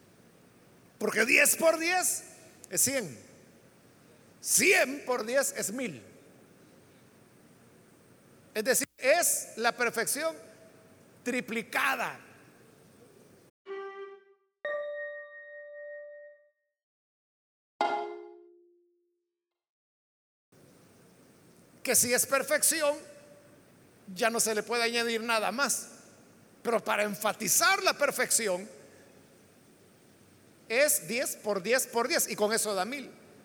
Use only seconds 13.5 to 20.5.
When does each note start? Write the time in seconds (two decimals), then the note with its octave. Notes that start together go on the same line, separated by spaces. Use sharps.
13.67 G4
14.65 D5 A#6
17.81 F4 G#4